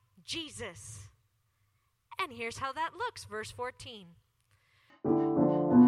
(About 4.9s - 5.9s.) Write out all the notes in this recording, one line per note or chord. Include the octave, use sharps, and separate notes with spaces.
D3 A3 E4 G4
D3 F3 A3 D4
B2 B3 F4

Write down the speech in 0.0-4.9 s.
Jesus. And here's how that looks verse 14.